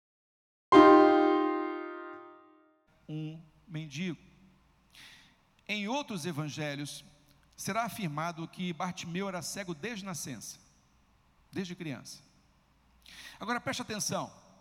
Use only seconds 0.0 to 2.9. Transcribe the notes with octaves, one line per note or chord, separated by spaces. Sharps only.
D#4 F4 G4 C6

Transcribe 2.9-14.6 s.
um mendigo. Em outros evangelhos, será afirmado que Bartimeu era cego desde nascença, desde criança. Agora preste atenção,